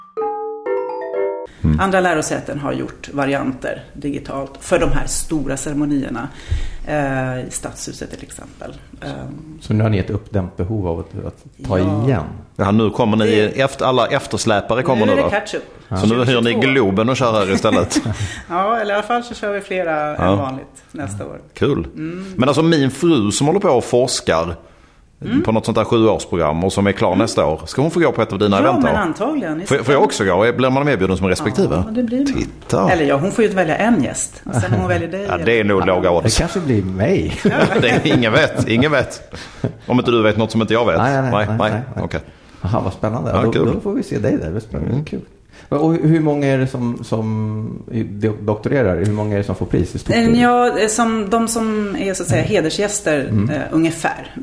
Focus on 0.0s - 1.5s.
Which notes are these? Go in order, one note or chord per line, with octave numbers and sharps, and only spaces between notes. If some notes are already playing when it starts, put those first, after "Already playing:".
Already playing: D6
D4 A4
E4 G4 B4
B5
A5
E5
E4 G4 B4 D5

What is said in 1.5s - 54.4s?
Andra lärosäten har gjort varianter digitalt för de här stora ceremonierna. Eh, I Stadshuset till exempel. Ehm, Så nu har ni ett uppdämt behov av att, att ta Ja. igen. Ja, nu kommer ni, Det- efter, alla eftersläpare kommer nu nu är det då? catch-up. Så nu hyr ni 2022. Globen och kör här istället? Ja, eller i alla fall så kör vi flera Ja. än vanligt nästa år. Kul. Mm. Men alltså min fru som håller på och forskar Mm. på något sånt där sjuårsprogram och som är klar nästa år. Ska hon få gå på ett av dina Ja, event men då? antagligen. Får, får jag också gå? Blir man medbjuden som respektive? Ja, det blir man. Titta. Eller ja, hon får ju välja en gäst. Och sen om hon väljer dig. Ja, det är nog låga Det odds. kanske blir mig. Det är ingen vet, ingen vet. Om inte du vet något som inte jag vet. Nej, nej, nej, nej, nej, nej. Okej. Jaha, vad spännande. Ja, då, då får vi se dig där. Det är spännande. Kul. Och hur många är det som, som do- doktorerar? Hur många är det som får pris? Det? Ja, eh, som, de som är så att säga hedersgäster Mm. eh, ungefär